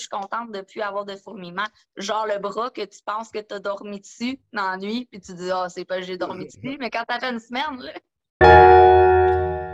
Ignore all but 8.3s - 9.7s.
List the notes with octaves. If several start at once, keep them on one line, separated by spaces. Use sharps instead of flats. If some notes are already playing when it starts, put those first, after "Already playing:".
E2 F#4 A#4 D#5 G#5 A6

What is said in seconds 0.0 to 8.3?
je suis contente de ne plus avoir de fourmillements. Genre le bras que tu penses que tu as dormi dessus dans la nuit, puis tu dis, ah, c'est pas j'ai dormi dessus. Mais quand t'as fait une semaine, là,